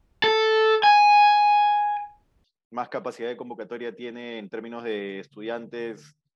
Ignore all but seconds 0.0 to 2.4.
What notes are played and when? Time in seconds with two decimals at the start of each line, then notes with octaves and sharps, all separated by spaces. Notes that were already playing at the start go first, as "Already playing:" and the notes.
0.24 A4
0.83 G#5